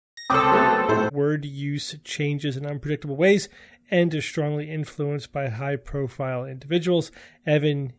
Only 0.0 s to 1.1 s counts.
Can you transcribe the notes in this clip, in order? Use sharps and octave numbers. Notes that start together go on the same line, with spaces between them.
A#6
C#2 C4 A4 D6 D#6
F#3 A3 B3
A2 A3 C5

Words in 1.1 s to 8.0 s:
word use changes in unpredictable ways and is strongly influenced by high profile individuals. Evan,